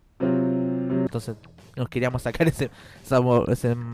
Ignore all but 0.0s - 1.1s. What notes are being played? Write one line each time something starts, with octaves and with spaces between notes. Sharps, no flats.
C3 F#3 C4 F4
C3 F#3